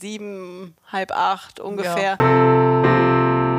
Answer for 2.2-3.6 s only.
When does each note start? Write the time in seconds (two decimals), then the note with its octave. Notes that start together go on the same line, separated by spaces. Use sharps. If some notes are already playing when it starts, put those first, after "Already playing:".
Already playing: C3 F3 C4 A4
2.83 C3 F3 C4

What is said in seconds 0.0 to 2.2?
sieben, halb acht ungefähr.